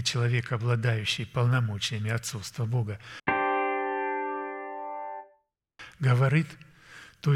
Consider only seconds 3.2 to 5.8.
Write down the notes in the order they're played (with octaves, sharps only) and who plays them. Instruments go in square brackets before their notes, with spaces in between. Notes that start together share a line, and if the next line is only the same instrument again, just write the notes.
[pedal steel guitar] D4 G4 C5